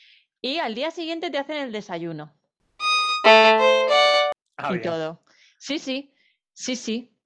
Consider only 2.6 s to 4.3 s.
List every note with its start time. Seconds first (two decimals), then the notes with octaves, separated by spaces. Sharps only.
2.82 D#6
3.24 A3
3.59 C5
3.89 D5 F#5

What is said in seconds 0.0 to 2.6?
Y al día siguiente te hacen el desayuno